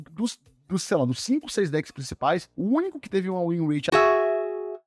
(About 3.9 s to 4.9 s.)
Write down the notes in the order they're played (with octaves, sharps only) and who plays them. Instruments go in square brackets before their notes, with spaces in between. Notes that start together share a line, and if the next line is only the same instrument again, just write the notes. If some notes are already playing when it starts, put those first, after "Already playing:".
[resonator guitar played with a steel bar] F#4 G#4 E5